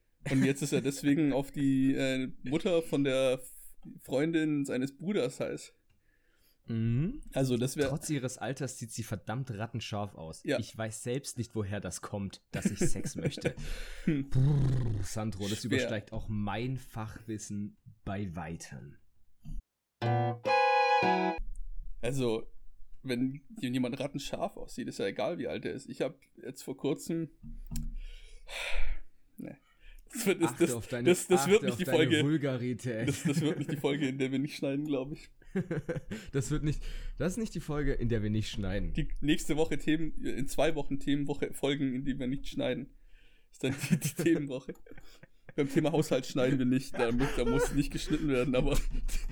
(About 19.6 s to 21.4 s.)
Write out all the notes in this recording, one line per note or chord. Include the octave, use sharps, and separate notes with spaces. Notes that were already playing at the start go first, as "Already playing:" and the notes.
A#2 B3
B4 C5 G#5
F#3 E4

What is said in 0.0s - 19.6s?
Und jetzt ist er deswegen auf die äh, Mutter von der Freundin seines Bruders heiß. Mhm. Also das wäre Trotz ihres Alters sieht sie verdammt rattenscharf aus. Ja. Ich weiß selbst nicht, woher das kommt, dass ich Sex möchte. Brrr, Sandro, das Schwer. übersteigt auch mein Fachwissen bei Weitem.